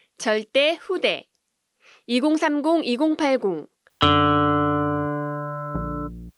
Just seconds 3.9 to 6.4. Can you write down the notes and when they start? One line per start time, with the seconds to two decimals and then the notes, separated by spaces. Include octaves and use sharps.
4.02 F#2 D3
5.75 A#1